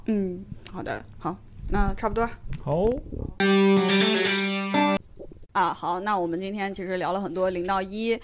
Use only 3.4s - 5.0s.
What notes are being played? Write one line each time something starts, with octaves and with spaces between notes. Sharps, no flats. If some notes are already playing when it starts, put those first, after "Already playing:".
Already playing: G3 G4
F#3
G3
A3
F#3
G3
D4